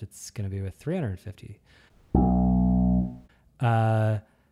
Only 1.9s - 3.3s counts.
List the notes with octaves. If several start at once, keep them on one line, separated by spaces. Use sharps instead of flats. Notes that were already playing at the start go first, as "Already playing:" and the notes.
B1